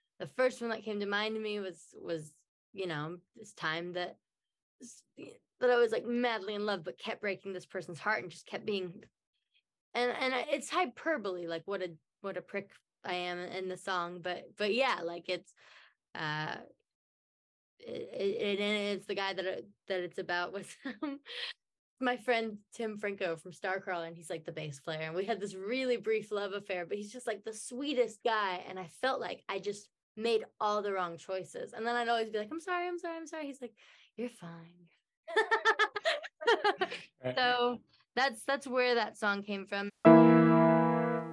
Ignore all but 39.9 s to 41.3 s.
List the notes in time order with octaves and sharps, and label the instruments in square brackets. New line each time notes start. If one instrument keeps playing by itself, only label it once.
[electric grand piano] E3 A#3 E4 E5 E6